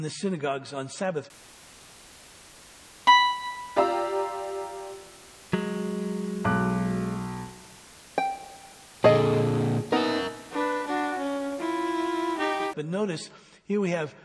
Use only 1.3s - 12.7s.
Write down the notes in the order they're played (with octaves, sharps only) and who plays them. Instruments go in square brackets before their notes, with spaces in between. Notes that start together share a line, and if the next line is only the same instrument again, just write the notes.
[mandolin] B5
[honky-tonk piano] F4 G4 D5 F5 A#5 E6
[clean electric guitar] F#3 G#3
[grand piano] B1 D6 F#6
[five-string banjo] G5
[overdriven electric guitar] A#2 D3 [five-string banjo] G#4 A4 D#5
[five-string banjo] B3 D#4 [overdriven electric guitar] A#4 E5
[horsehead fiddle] D4 B4
D4 F#4
C#4
E4 F4
D#4 G4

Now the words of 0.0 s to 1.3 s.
the synagogues on Sabbath.